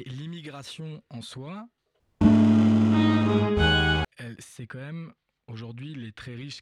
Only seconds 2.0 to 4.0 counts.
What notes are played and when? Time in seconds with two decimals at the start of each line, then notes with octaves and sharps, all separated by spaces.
2.21 G#2 A3 D4
2.93 D#4
3.25 G#3 G#4
3.57 D#2 F#5 G#5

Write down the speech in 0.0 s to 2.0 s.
l'immigration en soi,